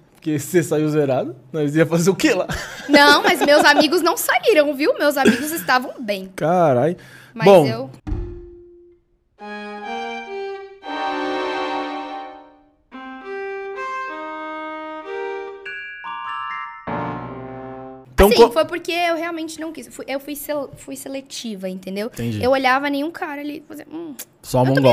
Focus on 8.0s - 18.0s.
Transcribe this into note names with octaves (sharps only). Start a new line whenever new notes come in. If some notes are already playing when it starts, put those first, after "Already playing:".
D#4 F4
G#3 G#5
A#3 G5
G4
D4 D#4 F#4 A4 C5 G5
C4
G4
C5
D#4
G4 A#4
F#6 G#6 D7 E7 F7
A#5 C6 D6 F7
C6 D6 E6 G#6 A6 F7
A6 A#6 C7
B1 A#2 D3 F3
C3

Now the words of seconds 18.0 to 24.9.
então assim, co- foi porque eu realmente não quis. Eu fui, sel- fui seletiva, entendeu? Entendi. Eu olhava nenhum cara ali. Fazia, hum, Só o eu tô mongol.